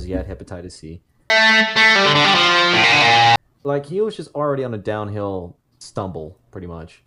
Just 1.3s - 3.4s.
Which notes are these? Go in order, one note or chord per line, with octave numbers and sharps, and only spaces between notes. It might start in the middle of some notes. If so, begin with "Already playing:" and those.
Already playing: A3
A3
G3
D3
D3
G3
F3
A2
A#2
D3
A#2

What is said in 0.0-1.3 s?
he had hepatitis C.